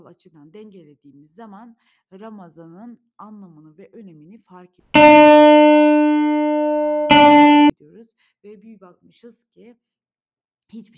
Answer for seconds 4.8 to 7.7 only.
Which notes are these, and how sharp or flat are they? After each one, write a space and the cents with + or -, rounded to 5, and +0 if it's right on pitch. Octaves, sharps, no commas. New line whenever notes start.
D4 +40
D4 +5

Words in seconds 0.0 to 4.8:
açıdan dengelediğimiz zaman Ramazan'ın anlamını ve önemini fark